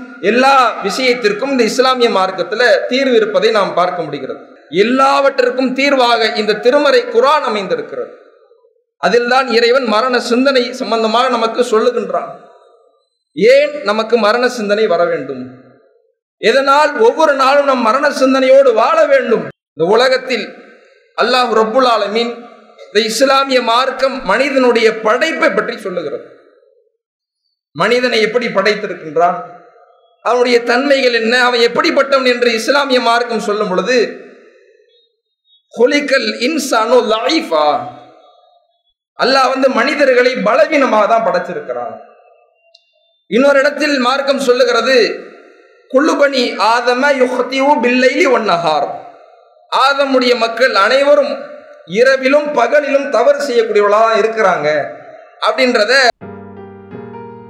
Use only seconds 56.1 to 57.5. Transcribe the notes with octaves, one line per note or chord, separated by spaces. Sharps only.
G2 G3 A#3 G#4
G4
A#2 G3 A#3 G#4
A#4